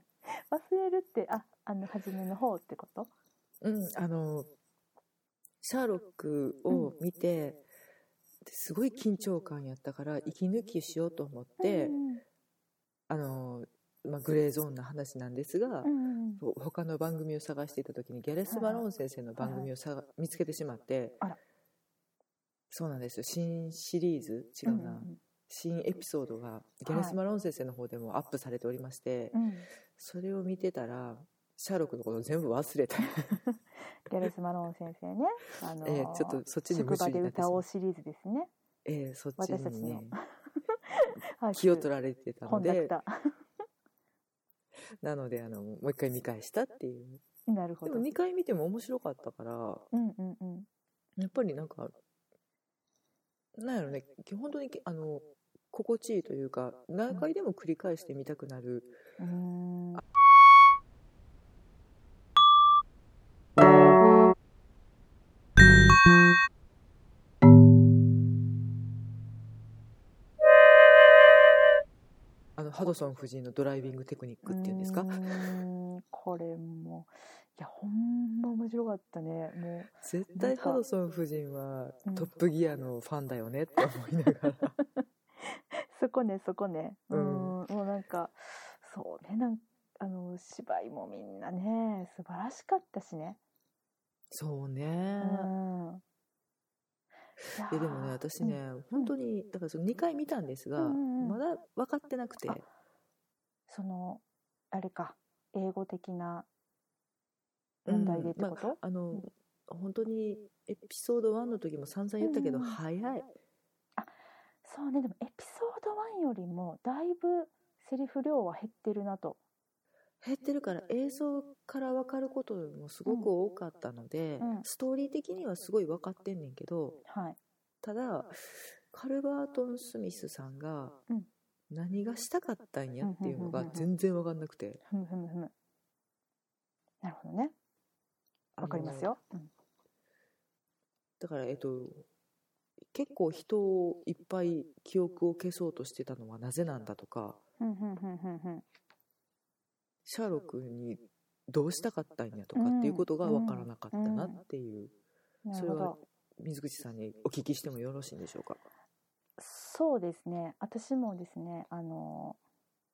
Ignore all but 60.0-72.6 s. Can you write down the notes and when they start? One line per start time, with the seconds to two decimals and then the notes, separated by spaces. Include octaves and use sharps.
60.17 C#6
62.37 D6
63.58 D3 F#3 E5
64.01 A3
65.57 G1 F#3 G6 A#6
65.90 C#6
66.06 F3
67.42 A2 D#3 B3
70.41 C5 D5 D#5